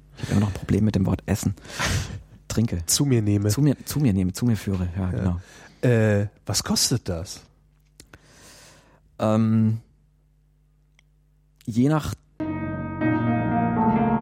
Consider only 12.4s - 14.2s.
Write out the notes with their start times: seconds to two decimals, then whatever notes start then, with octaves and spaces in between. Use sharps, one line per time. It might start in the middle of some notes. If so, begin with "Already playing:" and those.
Already playing: F#1 D#4
12.63 F#1
13.01 A#2 D#4
13.27 A#3
13.38 A#1
13.51 A#3
13.76 C#2 A3
13.96 A#3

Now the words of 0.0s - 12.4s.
Ich habe immer noch ein Problem mit dem Wort essen. Trinke. zu mir nehme. Zu mir, zu mir nehme, zu mir führe, ja, genau. Äh, was kostet das? Ähm, je nach